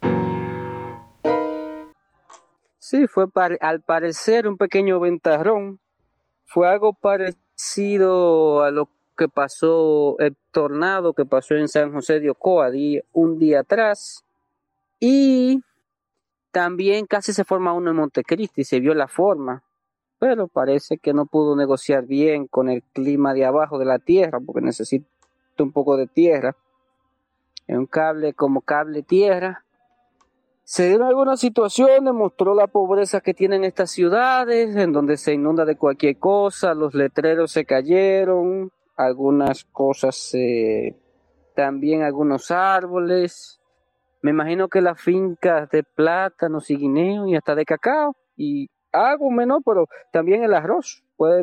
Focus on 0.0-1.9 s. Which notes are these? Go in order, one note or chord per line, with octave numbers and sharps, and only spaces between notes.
F#2 A#2 E3 F#3
D#4 A#4 B4 D#5 F5 B5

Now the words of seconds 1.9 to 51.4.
Sí, fue al parecer un pequeño ventarrón. Fue algo parecido a lo que pasó, el tornado que pasó en San José de Ocoa un día atrás. Y también casi se forma uno en Montecristi, se vio la forma pero parece que no pudo negociar bien con el clima de abajo de la tierra, porque necesita un poco de tierra. En un cable como cable tierra. Se dieron algunas situaciones, mostró la pobreza que tienen estas ciudades, en donde se inunda de cualquier cosa, los letreros se cayeron, algunas cosas, también algunos árboles. Me imagino que las fincas de plátanos y guineo y hasta de cacao y algo menor, pero también el arroz puede